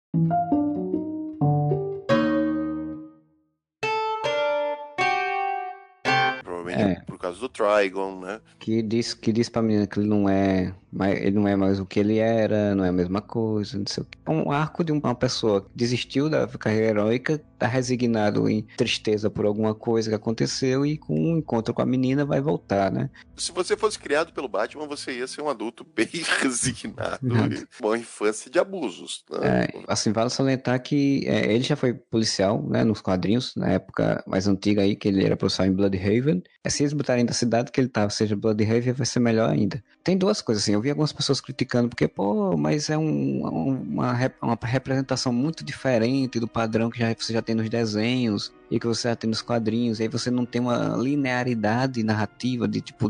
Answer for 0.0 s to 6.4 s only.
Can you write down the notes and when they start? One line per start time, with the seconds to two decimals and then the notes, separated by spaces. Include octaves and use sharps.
0.14 E3
0.30 F5
0.52 D4
0.76 F#3
0.93 D#4
1.41 D3
1.71 G4
2.09 D#2 D#4 C#5
3.83 A4
4.24 D4 A#4
4.98 F#4 G4
6.05 C3 A3 G4